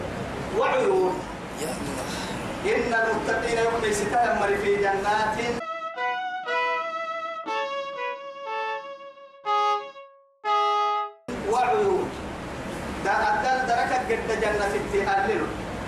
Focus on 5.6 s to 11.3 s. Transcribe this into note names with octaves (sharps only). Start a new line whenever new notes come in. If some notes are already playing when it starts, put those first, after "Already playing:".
Already playing: E5
B4 F#5
B4 E5
A4 C#5
B4 C#5
A4
G#4 C#5
G#4 E5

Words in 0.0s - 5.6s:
وعيون. إن المتقين يوم ستهم في جنات